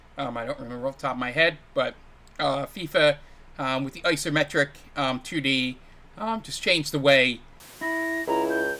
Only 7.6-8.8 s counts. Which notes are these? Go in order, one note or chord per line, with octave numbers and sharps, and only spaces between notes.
E4 A#6
C#2 E4 A#5
G6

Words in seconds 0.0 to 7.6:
Um, I don't remember off the top of my head, but uh, FIFA um, with the isometric um, 2D um, just changed the way